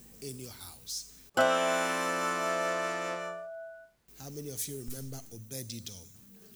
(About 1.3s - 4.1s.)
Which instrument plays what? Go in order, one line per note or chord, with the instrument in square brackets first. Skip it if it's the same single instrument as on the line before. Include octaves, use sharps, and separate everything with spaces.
[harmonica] F3 A4 D5 [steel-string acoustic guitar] C4 E4 [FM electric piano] E5 F#6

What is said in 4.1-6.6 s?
How many of you remember Obededom?